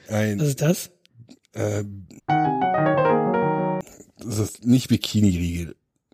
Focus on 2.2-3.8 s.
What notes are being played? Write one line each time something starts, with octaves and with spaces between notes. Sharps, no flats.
D#3 F#5
C3 G#5
F#3 F#5
D#3 D#5
C#5
D#3 C5
A#4
A#3 G#4
F#3
A#4
D#3
F#3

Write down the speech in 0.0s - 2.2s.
Ein, Was ist das? Äh,